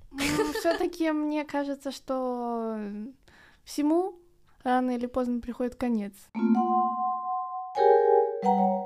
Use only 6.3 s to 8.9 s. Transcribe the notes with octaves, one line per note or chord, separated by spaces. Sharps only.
A3 A#3 C4 F4
F#5 C6
G4 G#4 A#4 C#5 G5 G#5
G3 B4 F#5 G5 A#5
C#5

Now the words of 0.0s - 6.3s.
все-таки мне кажется, что всему рано или поздно приходит конец.